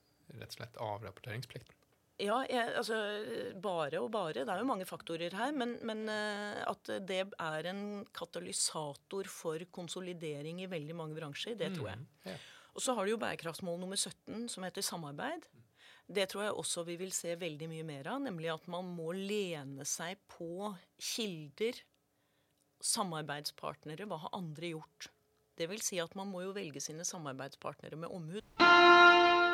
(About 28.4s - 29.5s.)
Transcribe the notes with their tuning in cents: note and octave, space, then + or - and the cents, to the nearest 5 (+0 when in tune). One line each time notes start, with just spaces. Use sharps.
F4 +0 A4 +35